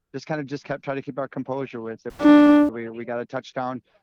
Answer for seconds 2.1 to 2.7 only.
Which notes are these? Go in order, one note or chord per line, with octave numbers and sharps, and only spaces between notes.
D4